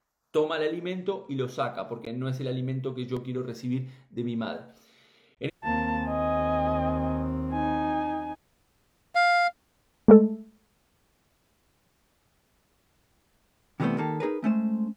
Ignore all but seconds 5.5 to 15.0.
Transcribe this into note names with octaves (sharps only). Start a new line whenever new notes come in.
D#2 A#3 C4 A5
D#5 G#5
D#4 G#5
F5
G#3 A3 A4
C3 E3 G3 A3 B3 C5
D#3 A#3 G4 A4
D#4 G#4 A#4 B4
G#3 A3 C#4 C5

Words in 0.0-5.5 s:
toma el alimento y lo saca, porque no es el alimento que yo quiero recibir de mi madre. En